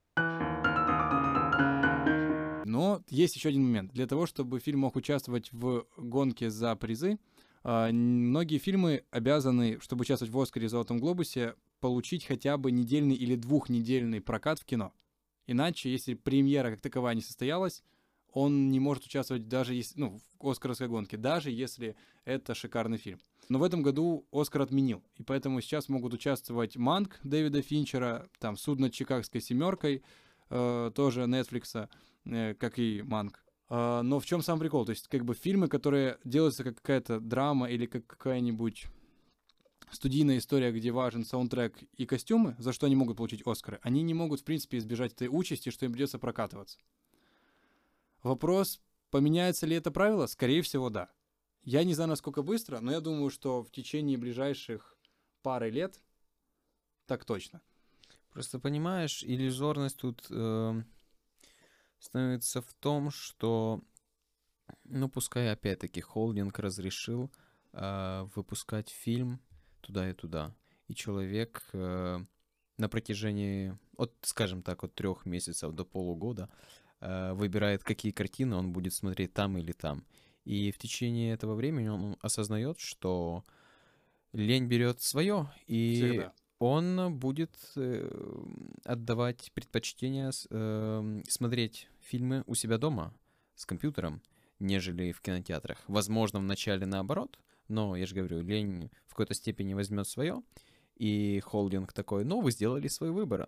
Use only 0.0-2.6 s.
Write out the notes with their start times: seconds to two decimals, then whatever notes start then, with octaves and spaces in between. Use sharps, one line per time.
0.17 E3 F#6
0.40 D#2
0.64 D#2 F6
0.76 E6
0.87 D#2 D#6
1.00 D6
1.11 C#3 D#6
1.24 D#6
1.35 D#2 E6
1.52 F6
1.59 C#3 F#6
1.83 D#2 F#6
2.06 D#3 G6
2.30 D#3